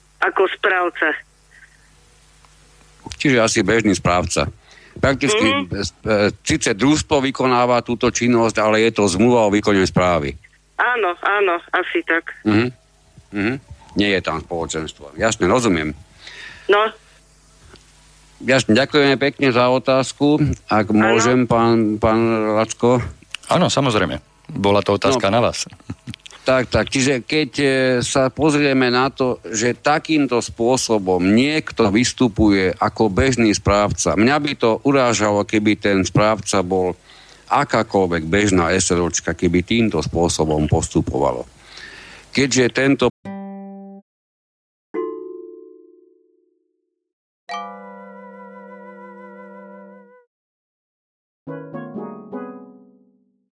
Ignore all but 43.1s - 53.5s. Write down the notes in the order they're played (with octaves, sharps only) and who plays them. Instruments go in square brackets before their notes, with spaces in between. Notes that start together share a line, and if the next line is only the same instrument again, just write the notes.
[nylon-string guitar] G3
[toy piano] D#4 F4 F#4 A4 C6
[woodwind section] F3 G3 [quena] B4 [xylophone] F5 G#5 D6
[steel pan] D#3 C#4 E4 A#4 B4 C#5
D#3 A3 B3 F4 C#5
G3 A3 A#3 D#4 F#4 G#4
G3 B3 C4 G#4 B4 C#5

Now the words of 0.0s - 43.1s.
ako správca. Čiže asi bežný správca. Prakticky, mm-hmm. síce družstvo vykonáva túto činnosť, ale je to zmluva o výkone správy. Áno, áno, asi tak. Mm-hmm. Mm-hmm. Nie je tam spoločenstvo. Jasne, rozumiem. No. Jasne, ďakujeme pekne za otázku. Ak ano. môžem, pán, pán Lacko. Áno, samozrejme. Bola to otázka no. na vás. Tak, tak. Čiže keď e, sa pozrieme na to, že takýmto spôsobom niekto vystupuje ako bežný správca, mňa by to urážalo, keby ten správca bol akákoľvek bežná SROčka, keby týmto spôsobom postupovalo keďže tento